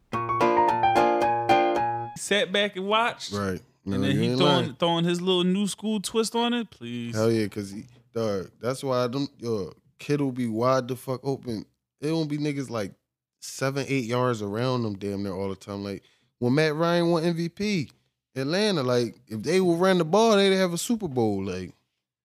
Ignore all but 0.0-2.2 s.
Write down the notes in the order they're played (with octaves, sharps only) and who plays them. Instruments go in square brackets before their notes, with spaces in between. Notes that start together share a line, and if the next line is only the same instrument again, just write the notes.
[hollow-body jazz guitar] A#2 [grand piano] C#6
[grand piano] C#6
[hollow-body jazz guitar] F3 A#3 D4 F4 [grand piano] B5
[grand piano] A#5
[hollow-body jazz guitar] A#2 [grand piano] A5
[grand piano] G5
[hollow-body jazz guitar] F3 A#3 D4 F4 [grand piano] G#5
[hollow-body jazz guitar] A#2 [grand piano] G#5
[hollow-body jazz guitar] F3 A#3 D4 F4 [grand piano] G5
[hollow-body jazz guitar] A#2 [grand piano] G#5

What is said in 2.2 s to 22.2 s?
sat back and watched, Right. No, and then he throwing lying. throwing his little new school twist on it, please. Hell yeah, cause he, dog, that's why them yo kid will be wide the fuck open. It won't be niggas like seven, eight yards around them damn near all the time. Like when Matt Ryan won MVP, Atlanta, like if they would run the ball, they'd have a Super Bowl. Like,